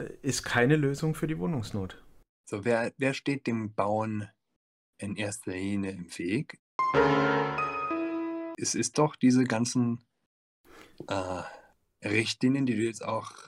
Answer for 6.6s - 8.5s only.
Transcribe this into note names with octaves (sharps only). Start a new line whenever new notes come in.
C6
D2 C#3 A4 A#4 B5
D#6 D#7
E4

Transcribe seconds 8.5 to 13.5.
Es ist doch diese ganzen äh, Richtlinien, die du jetzt auch